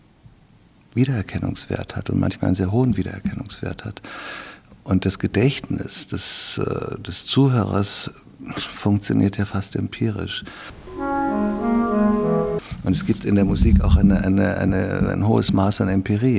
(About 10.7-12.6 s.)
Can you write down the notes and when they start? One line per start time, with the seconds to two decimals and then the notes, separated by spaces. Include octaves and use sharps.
10.87 F#4
10.96 C#4 E4
11.17 E4
11.27 G#3 F#4
11.58 A#3 G#4
11.88 G#3 G#4
12.19 E3 G#4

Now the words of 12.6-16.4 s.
Und es gibt in der Musik auch eine, eine, eine, ein hohes Maß an Empirie.